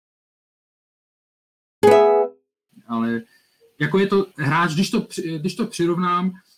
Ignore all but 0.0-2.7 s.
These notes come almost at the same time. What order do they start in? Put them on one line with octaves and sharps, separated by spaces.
G#4 B3 E5